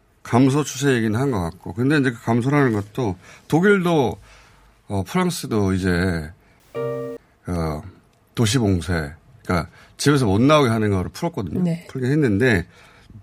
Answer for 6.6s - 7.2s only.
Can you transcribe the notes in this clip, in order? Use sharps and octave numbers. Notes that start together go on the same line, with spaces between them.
C3 A#4 D5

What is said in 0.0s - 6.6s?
감소 추세이긴 한 것 같고. 근데 이제 그 감소라는 것도 독일도, 어, 프랑스도 이제,